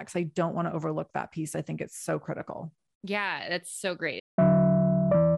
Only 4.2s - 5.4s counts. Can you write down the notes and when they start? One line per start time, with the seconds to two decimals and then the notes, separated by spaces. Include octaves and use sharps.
4.38 E2 D3 F#3 E5
5.10 E2 E3 D5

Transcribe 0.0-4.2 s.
Because I don't want to overlook that piece. I think it's so critical. Yeah, that's so great.